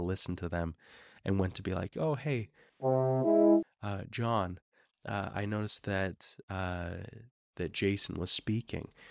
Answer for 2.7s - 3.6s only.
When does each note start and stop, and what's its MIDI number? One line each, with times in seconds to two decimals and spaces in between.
2.83 3.21 48
3.24 3.55 56
3.24 3.55 64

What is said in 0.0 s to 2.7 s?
listen to them and when to be like oh hey